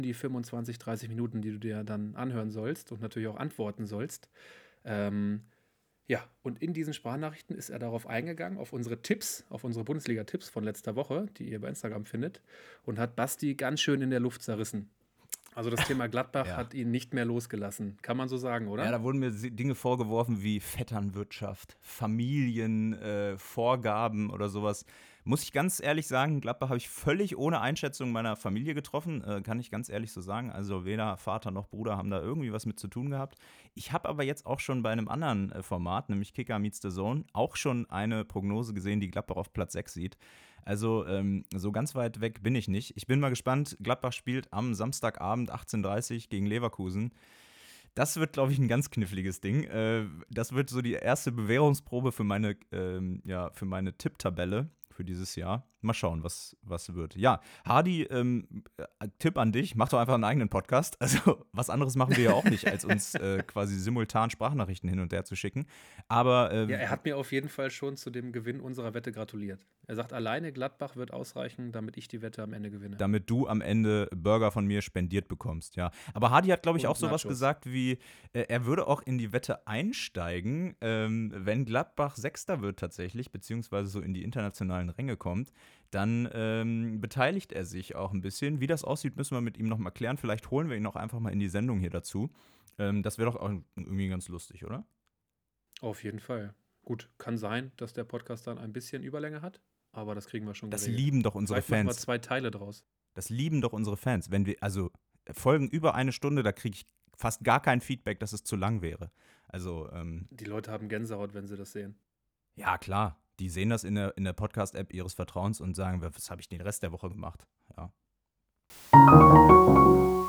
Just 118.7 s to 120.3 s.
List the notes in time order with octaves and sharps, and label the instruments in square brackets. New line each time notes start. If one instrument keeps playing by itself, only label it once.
[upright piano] C#3 A#5
D#6
D#2
C#6
D#2 A#5
F#3 C#6
C#2
C#6
F#3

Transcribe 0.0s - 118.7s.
die 25, 30 Minuten, die du dir dann anhören sollst und natürlich auch antworten sollst. Ähm, ja, und in diesen Sprachnachrichten ist er darauf eingegangen, auf unsere Tipps, auf unsere Bundesliga-Tipps von letzter Woche, die ihr bei Instagram findet, und hat Basti ganz schön in der Luft zerrissen. Also das Thema Gladbach ja. hat ihn nicht mehr losgelassen, kann man so sagen, oder? Ja, da wurden mir Dinge vorgeworfen wie Vetternwirtschaft, Familienvorgaben äh, oder sowas. Muss ich ganz ehrlich sagen, Gladbach habe ich völlig ohne Einschätzung meiner Familie getroffen, äh, kann ich ganz ehrlich so sagen. Also weder Vater noch Bruder haben da irgendwie was mit zu tun gehabt. Ich habe aber jetzt auch schon bei einem anderen äh, Format, nämlich Kicker Meets the Zone, auch schon eine Prognose gesehen, die Gladbach auf Platz 6 sieht. Also ähm, so ganz weit weg bin ich nicht. Ich bin mal gespannt. Gladbach spielt am Samstagabend 18.30 Uhr gegen Leverkusen. Das wird, glaube ich, ein ganz kniffliges Ding. Äh, das wird so die erste Bewährungsprobe für meine, ähm, ja, für meine Tipptabelle für dieses Jahr. Mal schauen, was, was wird. Ja, Hardy, ähm, äh, Tipp an dich, mach doch einfach einen eigenen Podcast. Also, was anderes machen wir ja auch nicht, als uns äh, quasi simultan Sprachnachrichten hin und her zu schicken. Aber. Äh, ja, er hat mir auf jeden Fall schon zu dem Gewinn unserer Wette gratuliert. Er sagt, alleine Gladbach wird ausreichen, damit ich die Wette am Ende gewinne. Damit du am Ende Burger von mir spendiert bekommst, ja. Aber Hardy hat, glaube ich, und auch sowas gesagt wie, äh, er würde auch in die Wette einsteigen, ähm, wenn Gladbach Sechster wird tatsächlich, beziehungsweise so in die internationalen Ränge kommt. Dann ähm, beteiligt er sich auch ein bisschen. Wie das aussieht, müssen wir mit ihm nochmal klären. Vielleicht holen wir ihn auch einfach mal in die Sendung hier dazu. Ähm, das wäre doch auch irgendwie ganz lustig, oder? Auf jeden Fall. Gut, kann sein, dass der Podcast dann ein bisschen Überlänge hat, aber das kriegen wir schon Das geregelt. lieben doch unsere Vielleicht Fans. Machen zwei Teile draus. Das lieben doch unsere Fans. Wenn wir, also Folgen über eine Stunde, da kriege ich fast gar kein Feedback, dass es zu lang wäre. Also, ähm, Die Leute haben Gänsehaut, wenn sie das sehen. Ja, klar. Die sehen das in der, in der Podcast-App ihres Vertrauens und sagen, was habe ich den Rest der Woche gemacht? Ja.